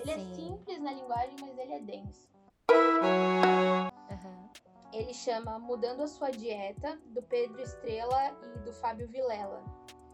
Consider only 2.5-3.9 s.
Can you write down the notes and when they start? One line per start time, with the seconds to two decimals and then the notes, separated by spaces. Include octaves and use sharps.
2.69 E4 A#4 B4 E5
3.02 F#3 C#5 G#5
3.43 F#4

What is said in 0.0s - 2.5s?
Ele é Sim. simples na linguagem, mas ele é denso.